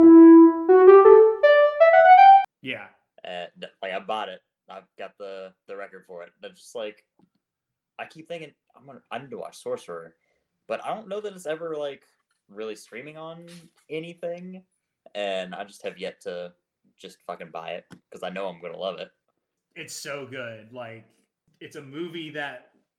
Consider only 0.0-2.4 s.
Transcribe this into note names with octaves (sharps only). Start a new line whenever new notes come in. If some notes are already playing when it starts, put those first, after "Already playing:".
Already playing: E4
F#4
G4
A4
D5
E5
F#5
F#5
G5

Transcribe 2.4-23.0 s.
Yeah, uh, And like I bought it. I've got the the record for it. It's just like I keep thinking I'm gonna I need to watch Sorcerer, but I don't know that it's ever like really streaming on anything. And I just have yet to just fucking buy it because I know I'm gonna love it. it's so good. Like it's a movie that